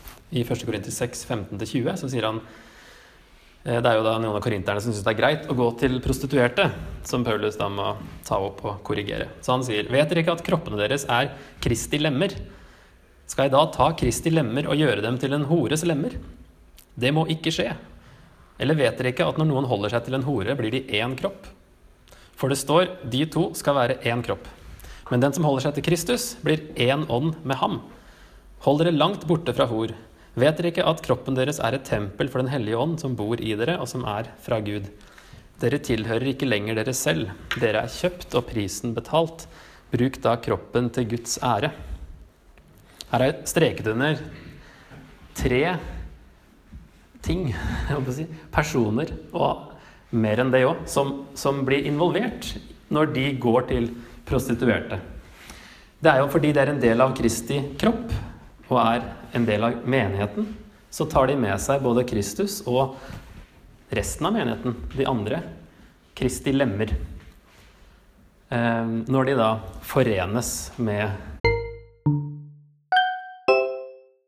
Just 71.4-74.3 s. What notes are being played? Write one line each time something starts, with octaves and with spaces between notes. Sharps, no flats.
G#1 A#4 C7
D3
F#5 G6
G4 C5 E5 E7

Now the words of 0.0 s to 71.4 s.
I 1. Korinter 6, 15-20 så sier han eh, Det er jo da noen av korinterne som syns det er greit å gå til prostituerte, som Paulus da må ta opp og korrigere. Så han sier Vet dere ikke at kroppene deres er Kristi lemmer? Skal jeg da ta Kristi lemmer og gjøre dem til en hores lemmer? Det må ikke skje. Eller vet dere ikke at når noen holder seg til en hore, blir de én kropp? For det står de to skal være én kropp. Men den som holder seg til Kristus, blir én ånd med ham. Hold dere langt borte fra hor. Vet dere ikke at kroppen deres er et tempel for Den hellige ånd, som bor i dere, og som er fra Gud? Dere tilhører ikke lenger dere selv. Dere er kjøpt og prisen betalt. Bruk da kroppen til Guds ære. Her er streket under tre ting, si, personer, og mer enn det òg, som, som, blir involvert når de går til prostituerte. Det er jo fordi det er en del av Kristi kropp og er en del av menigheten. Så tar de med seg både Kristus og resten av menigheten, de andre, Kristi lemmer. Eh, når de da forenes med